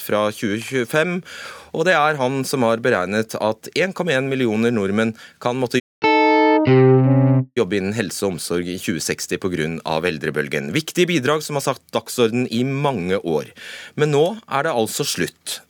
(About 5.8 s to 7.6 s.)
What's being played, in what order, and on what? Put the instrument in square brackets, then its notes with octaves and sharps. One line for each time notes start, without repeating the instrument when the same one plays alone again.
[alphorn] D#4 [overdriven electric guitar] A4
[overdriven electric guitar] C3 [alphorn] G4
[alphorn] C#4